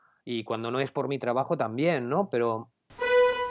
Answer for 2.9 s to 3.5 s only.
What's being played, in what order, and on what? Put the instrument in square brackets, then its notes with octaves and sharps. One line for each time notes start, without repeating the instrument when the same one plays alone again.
[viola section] B4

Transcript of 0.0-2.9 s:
Y cuando no es por mi trabajo también, ¿no? Pero